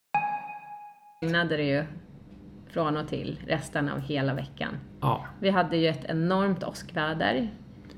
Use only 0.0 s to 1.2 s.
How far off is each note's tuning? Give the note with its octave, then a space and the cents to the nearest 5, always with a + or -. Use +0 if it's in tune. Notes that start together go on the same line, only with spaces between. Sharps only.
G#5 -5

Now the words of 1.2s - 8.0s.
regnade det ju från och till resten av hela veckan. Ja, Vi hade ju ett enormt åskväder.